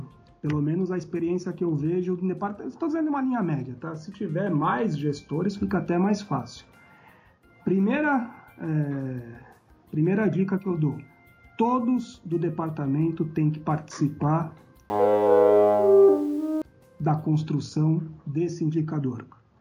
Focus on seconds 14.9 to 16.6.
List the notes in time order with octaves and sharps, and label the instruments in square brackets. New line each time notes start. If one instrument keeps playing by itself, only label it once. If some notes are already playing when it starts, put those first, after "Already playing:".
Already playing: [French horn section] G#2
[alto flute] B4
C5
C5
B4
G#4
G4
D4
D#4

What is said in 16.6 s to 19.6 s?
da construção desse indicador.